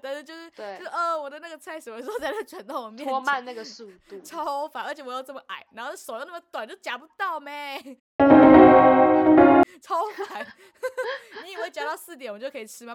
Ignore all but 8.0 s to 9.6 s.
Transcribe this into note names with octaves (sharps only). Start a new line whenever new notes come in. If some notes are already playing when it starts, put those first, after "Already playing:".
C#4
C4 D#4
C4 D#4
D#4 F#4
D#4
C#4 F4